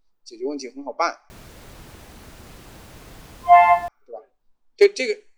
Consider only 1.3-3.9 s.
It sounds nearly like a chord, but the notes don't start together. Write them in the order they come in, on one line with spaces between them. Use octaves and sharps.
C6 F5 A5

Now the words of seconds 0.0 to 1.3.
解决问题很好办，